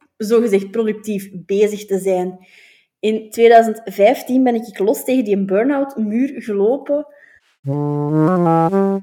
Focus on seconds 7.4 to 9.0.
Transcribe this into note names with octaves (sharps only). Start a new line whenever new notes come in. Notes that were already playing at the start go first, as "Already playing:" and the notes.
C#3
D3
D#3
F#3
F3
E3
G3